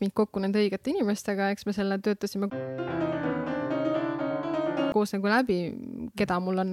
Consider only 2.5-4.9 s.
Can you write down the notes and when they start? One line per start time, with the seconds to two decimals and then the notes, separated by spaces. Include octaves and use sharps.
2.51 C3 C4
2.78 F4
2.87 E2 E4
3.00 D#4
3.12 D4
3.23 D#3 B3 C#4
3.46 C4 D4
3.60 C3
3.70 C#4 D#4
3.85 D#4
3.94 D3 D4 E4
4.19 C#4 D#4
4.30 D3
4.43 E4
4.54 D#4
4.66 F3 D4
4.77 C#4 D#4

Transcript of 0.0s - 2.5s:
mind kokku nende õigete inimestega, eks me selle töötasime